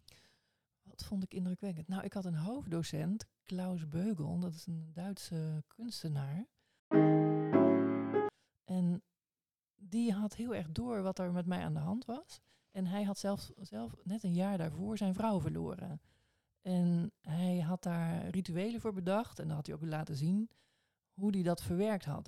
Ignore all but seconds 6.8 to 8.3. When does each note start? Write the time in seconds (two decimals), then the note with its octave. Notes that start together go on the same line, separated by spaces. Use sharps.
6.91 D#3 G#3 D#4
7.52 A2 F#3 C#4 E4
8.14 G#4